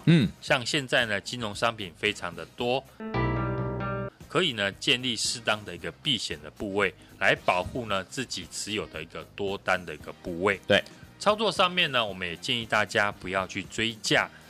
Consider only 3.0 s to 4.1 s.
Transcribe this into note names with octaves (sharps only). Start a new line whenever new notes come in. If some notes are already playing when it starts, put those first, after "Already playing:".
Already playing: A3
B1 E4 G4
G3
B1
G3